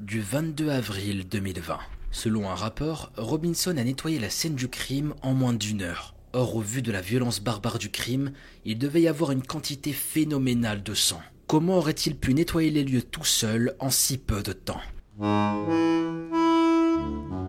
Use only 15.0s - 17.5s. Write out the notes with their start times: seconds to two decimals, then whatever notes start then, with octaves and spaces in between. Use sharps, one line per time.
15.14 G#2
15.60 E3
16.29 E4
16.97 D2
17.27 F#2